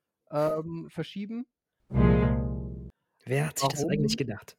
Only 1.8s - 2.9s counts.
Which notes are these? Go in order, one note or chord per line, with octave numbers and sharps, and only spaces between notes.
C2 A#2 F3 G#3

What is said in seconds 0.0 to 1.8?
ähm, verschieben.